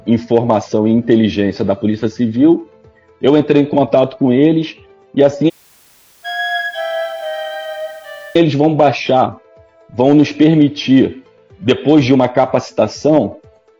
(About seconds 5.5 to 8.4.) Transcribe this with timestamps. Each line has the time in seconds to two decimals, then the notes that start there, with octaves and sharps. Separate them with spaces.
6.25 F5 G#6
6.75 E5 G5
7.21 D#5 G5
8.05 D5